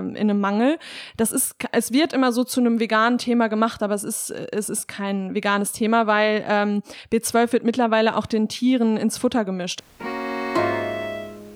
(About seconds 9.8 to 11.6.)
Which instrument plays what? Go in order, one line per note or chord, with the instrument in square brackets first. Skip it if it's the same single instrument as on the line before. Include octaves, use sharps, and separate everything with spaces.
[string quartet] A#3 C#4 F#4 [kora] A#4
[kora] G#2 D#4 [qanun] F4 [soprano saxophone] E5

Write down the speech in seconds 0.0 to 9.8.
ähm, in einem Mangel. Das ist, es wird immer so zu einem veganen Thema gemacht, aber es ist, es ist kein veganes Thema, weil ähm, B12 wird mittlerweile auch den Tieren ins Futter gemischt.